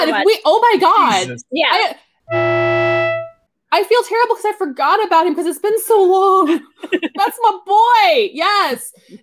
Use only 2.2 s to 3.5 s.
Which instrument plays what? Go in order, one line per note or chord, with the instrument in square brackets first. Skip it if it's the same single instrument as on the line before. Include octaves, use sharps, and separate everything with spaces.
[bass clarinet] A#2 [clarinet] E5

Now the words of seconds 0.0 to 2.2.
so much. we, oh my god! Jesus. yeah, I,